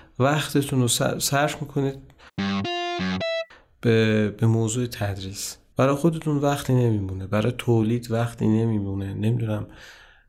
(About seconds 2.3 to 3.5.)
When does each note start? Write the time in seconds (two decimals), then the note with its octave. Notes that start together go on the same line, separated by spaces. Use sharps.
2.38 G2
2.65 F4
2.99 F#2
3.21 E5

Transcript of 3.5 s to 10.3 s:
به, به موضوع تدریس. برای خودتون وقتی نمیمونه برای تولید وقتی نمیمونه نمی‌دونم